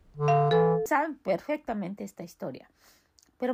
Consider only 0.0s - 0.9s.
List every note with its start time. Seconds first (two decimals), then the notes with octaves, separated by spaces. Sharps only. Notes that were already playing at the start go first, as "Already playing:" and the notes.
0.17 D3
0.28 F5
0.51 E3 A4